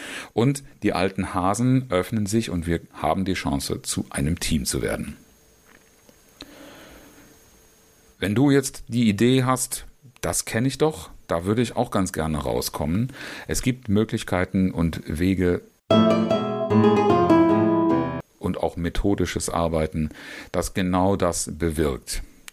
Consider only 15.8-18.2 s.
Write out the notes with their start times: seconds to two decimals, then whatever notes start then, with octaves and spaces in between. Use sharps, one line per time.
15.90 A2 F3 A3 E5
16.10 D5
16.30 B2 G#3 E5
16.70 A2 G#3
16.84 G#4
16.96 G#4
17.09 F2 C3 F3 F4
17.30 E4
17.49 A2 F3 G#3
17.89 E2 C3 E3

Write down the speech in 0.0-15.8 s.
Und die alten Hasen öffnen sich und wir haben die Chance, zu einem Team zu werden. Wenn du jetzt die Idee hast, das kenne ich doch, da würde ich auch ganz gerne rauskommen. Es gibt Möglichkeiten und Wege